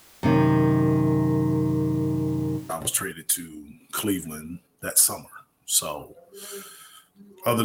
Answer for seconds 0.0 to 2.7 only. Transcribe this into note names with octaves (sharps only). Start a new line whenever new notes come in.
F#2 C3 D#3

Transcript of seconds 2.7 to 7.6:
I was traded to Cleveland that summer. So, other